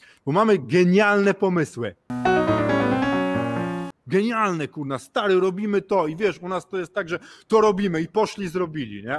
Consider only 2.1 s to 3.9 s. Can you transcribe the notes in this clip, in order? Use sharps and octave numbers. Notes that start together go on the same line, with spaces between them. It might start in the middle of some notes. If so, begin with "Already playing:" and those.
Already playing: B2
F#3 F#4
D#4
A2 D#4
D4
G3 C#4
B3
B2 C4
C#4
F#3
A#2
F3